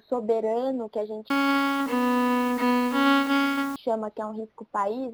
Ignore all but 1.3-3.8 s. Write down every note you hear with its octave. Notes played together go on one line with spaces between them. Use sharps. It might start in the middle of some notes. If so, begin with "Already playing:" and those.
Already playing: C#4
B3
B3
C#4
C#4